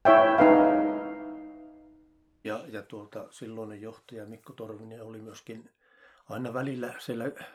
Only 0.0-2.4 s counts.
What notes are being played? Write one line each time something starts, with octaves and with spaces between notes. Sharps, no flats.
E4 C#5 E5 G5
D#4 B4 F5